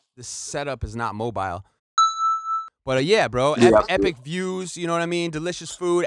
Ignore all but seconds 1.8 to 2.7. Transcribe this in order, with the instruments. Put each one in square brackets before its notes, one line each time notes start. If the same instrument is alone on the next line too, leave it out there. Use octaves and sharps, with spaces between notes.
[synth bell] E6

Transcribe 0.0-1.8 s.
this setup is not mobile.